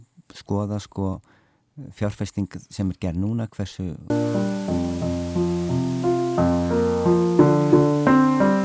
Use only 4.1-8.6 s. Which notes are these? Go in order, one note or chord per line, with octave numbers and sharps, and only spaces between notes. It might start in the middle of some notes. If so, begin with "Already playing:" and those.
Already playing: A#2 D4
G3
F2
F2
F3
C3
F4
F2
A#3
F3
D3
D3
C4
G3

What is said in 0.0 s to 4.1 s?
skoða sko fjárfesting sem er gerð núna hversu